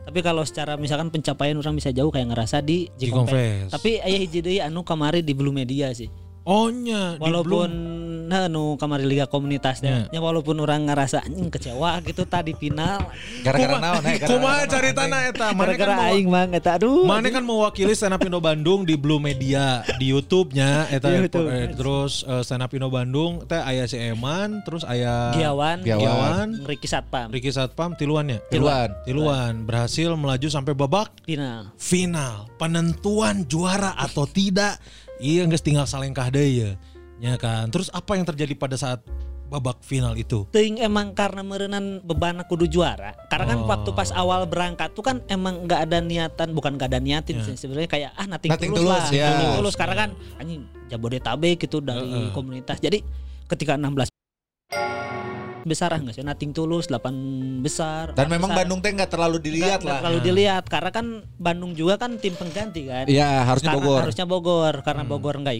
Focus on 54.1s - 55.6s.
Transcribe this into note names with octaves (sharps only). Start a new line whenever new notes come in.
F#2 B2 G#3 F#4 D5 F5 G#5